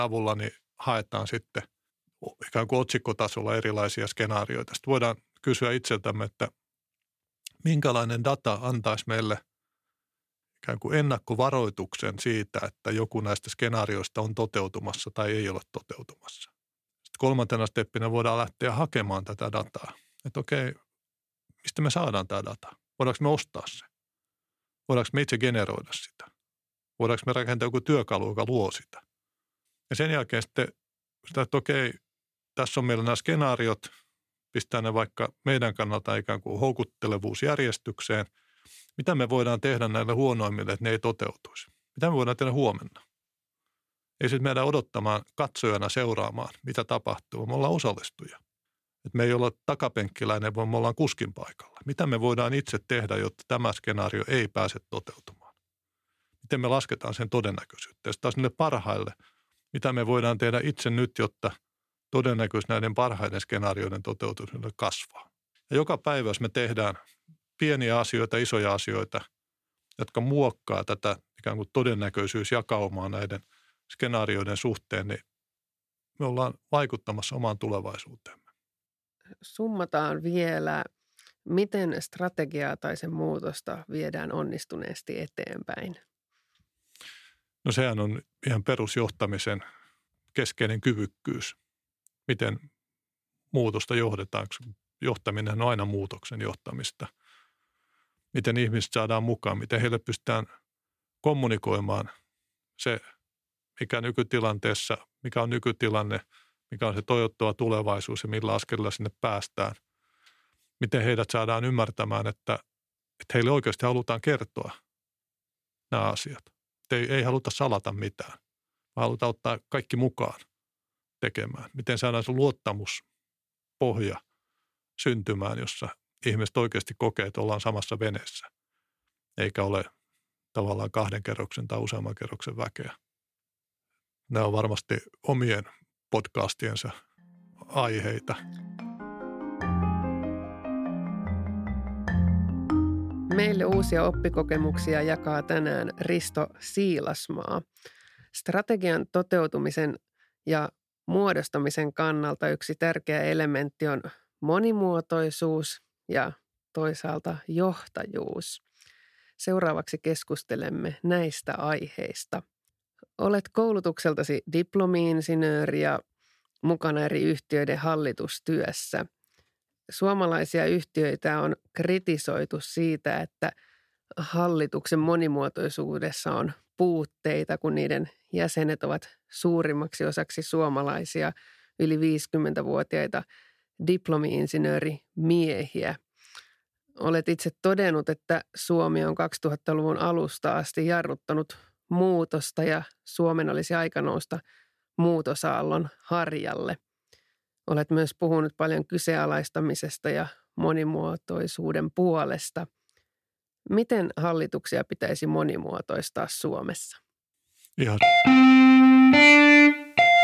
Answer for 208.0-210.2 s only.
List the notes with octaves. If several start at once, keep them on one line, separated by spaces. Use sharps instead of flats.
F5
C4
D4
F5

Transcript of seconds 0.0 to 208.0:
avulla niin haetaan sitten ikään kuin otsikkotasolla erilaisia skenaarioita. Sitten voidaan kysyä itseltämme, että minkälainen data antaisi meille ikään kuin ennakkovaroituksen siitä, että joku näistä skenaarioista on toteutumassa tai ei ole toteutumassa. Sitten kolmantena steppinä voidaan lähteä hakemaan tätä dataa. Että okei, mistä me saadaan tämä data? Voidaanko me ostaa se? Voidaanko me itse generoida sitä? Voidaanko me rakentaa joku työkalu, joka luo sitä? Ja sen jälkeen sitten sitä, että okei, tässä on meillä nämä skenaariot, pistää ne vaikka meidän kannalta ikään kuin houkuttelevuusjärjestykseen. Mitä me voidaan tehdä näille huonoimmille, että ne ei toteutuisi? Mitä me voidaan tehdä huomenna? Ei sitten meidän odottamaan katsojana seuraamaan, mitä tapahtuu. Me ollaan osallistuja. Et me ei olla takapenkkiläinen, vaan me ollaan kuskin paikalla. Mitä me voidaan itse tehdä, jotta tämä skenaario ei pääse toteutumaan? Miten me lasketaan sen todennäköisyyttä? Ja taas niille parhaille, mitä me voidaan tehdä itse nyt, jotta todennäköisyys näiden parhaiden skenaarioiden toteutumiselle kasvaa. Ja joka päivä, jos me tehdään pieniä asioita, isoja asioita, jotka muokkaa tätä ikään kuin todennäköisyysjakaumaa näiden skenaarioiden suhteen, niin me ollaan vaikuttamassa omaan tulevaisuuteemme. Summataan vielä, miten strategiaa tai sen muutosta viedään onnistuneesti eteenpäin? No sehän on ihan perusjohtamisen keskeinen kyvykkyys miten muutosta johdetaan. Johtaminen on aina muutoksen johtamista. Miten ihmiset saadaan mukaan, miten heille pystytään kommunikoimaan se, mikä nykytilanteessa, mikä on nykytilanne, mikä on se toivottava tulevaisuus ja millä askelilla sinne päästään. Miten heidät saadaan ymmärtämään, että, että heille oikeasti halutaan kertoa nämä asiat. Ei, ei haluta salata mitään, vaan halutaan ottaa kaikki mukaan tekemään? Miten saadaan se luottamuspohja syntymään, jossa ihmiset oikeasti kokee, että ollaan samassa veneessä, eikä ole tavallaan kahden kerroksen tai useamman kerroksen väkeä. Nämä on varmasti omien podcastiensa aiheita. Meille uusia oppikokemuksia jakaa tänään Risto Siilasmaa. Strategian toteutumisen ja muodostamisen kannalta yksi tärkeä elementti on monimuotoisuus ja toisaalta johtajuus. Seuraavaksi keskustelemme näistä aiheista. Olet koulutukseltasi diplomi-insinööri ja mukana eri yhtiöiden hallitustyössä. Suomalaisia yhtiöitä on kritisoitu siitä, että hallituksen monimuotoisuudessa on puutteita, kun niiden jäsenet ovat suurimmaksi osaksi suomalaisia yli 50-vuotiaita diplomi-insinöörimiehiä. Olet itse todennut, että Suomi on 2000-luvun alusta asti jarruttanut muutosta ja Suomen olisi aika nousta muutosaallon harjalle. Olet myös puhunut paljon kyseenalaistamisesta ja monimuotoisuuden puolesta. Miten hallituksia pitäisi monimuotoistaa Suomessa? Ihan